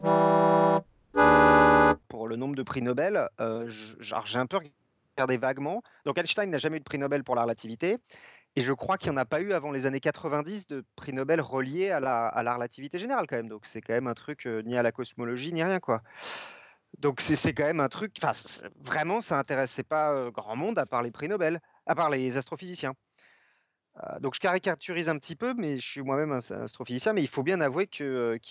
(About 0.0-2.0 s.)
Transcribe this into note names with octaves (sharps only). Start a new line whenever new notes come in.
E3 G3
D#2 D4 G#4 B4